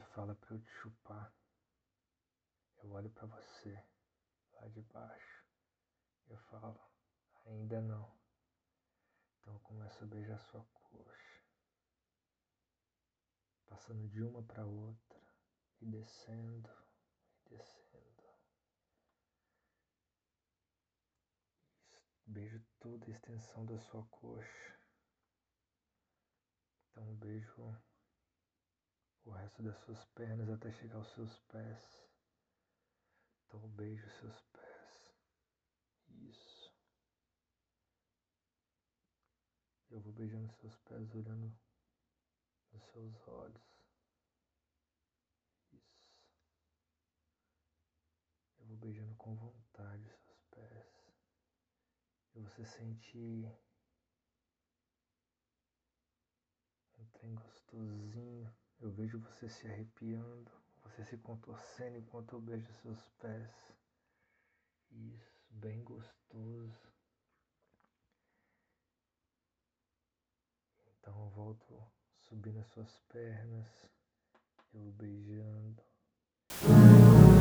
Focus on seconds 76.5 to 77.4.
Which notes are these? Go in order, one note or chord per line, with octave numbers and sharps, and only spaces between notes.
A1 A#2 D3 F3 G#3 A3
B1 D#3 F#3